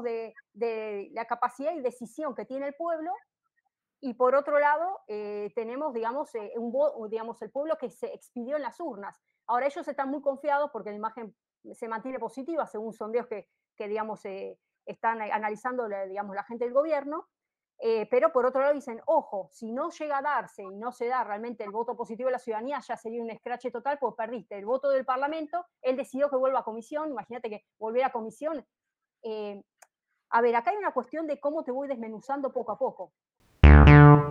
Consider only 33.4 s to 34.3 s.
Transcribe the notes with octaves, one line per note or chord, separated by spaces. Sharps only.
D2
D3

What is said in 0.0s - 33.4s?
de, la capacidad y decisión que tiene el pueblo, y por otro lado, eh, tenemos, digamos, eh, un, digamos, el pueblo que se expidió en las urnas. Ahora, ellos están muy confiados porque la imagen se mantiene positiva, según sondeos que, que digamos, eh, están analizando, digamos, la gente del gobierno, eh, pero por otro lado dicen, ojo, si no llega a darse y no se da realmente el voto positivo de la ciudadanía, ya sería un escrache total, pues perdiste el voto del Parlamento, él decidió que vuelva a comisión, imagínate que volviera a comisión. Eh, a ver, acá hay una cuestión de cómo te voy desmenuzando poco a poco.